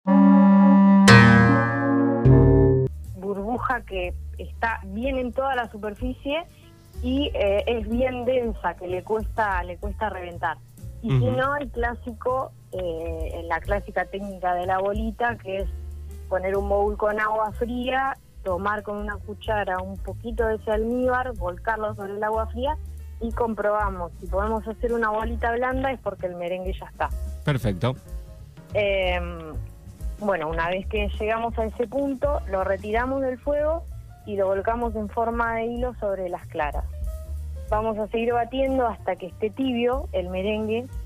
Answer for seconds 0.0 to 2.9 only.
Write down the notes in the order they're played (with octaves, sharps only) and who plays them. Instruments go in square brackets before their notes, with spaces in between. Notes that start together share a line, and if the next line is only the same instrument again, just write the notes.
[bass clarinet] G3 [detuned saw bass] C#4
[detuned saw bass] E2 [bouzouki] A#2
[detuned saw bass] C#4
[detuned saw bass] A1 [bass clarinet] F#2 [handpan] C3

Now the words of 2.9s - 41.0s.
burbuja que está bien en toda la superficie y eh, es bien densa, que le cuesta, le cuesta reventar. Y si no, el clásico, eh, la clásica técnica de la bolita, que es poner un bowl con agua fría, tomar con una cuchara un poquito de ese almíbar, volcarlo sobre el agua fría y comprobamos. Si podemos hacer una bolita blanda es porque el merengue ya está. Perfecto. Eh, bueno, una vez que llegamos a ese punto, lo retiramos del fuego y lo volcamos en forma de hilo sobre las claras. Vamos a seguir batiendo hasta que esté tibio el merengue,